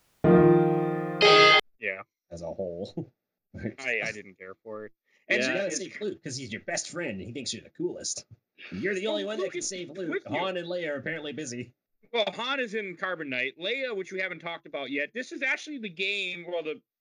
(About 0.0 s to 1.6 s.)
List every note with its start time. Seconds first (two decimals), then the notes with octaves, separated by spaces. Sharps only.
0.24 D#3 F3 F4
1.22 G#4 D#5 G5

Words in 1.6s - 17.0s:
Yeah, as a whole. I, I didn't care for it. And Yeah, you gotta just- save Luke because he's your best friend and he thinks you're the coolest. You're the Well, only one that can save Luke. you. Han and Leia are apparently busy. Well, Han is in Carbon Knight. Leia, which we haven't talked about yet, this is actually the game. Well, the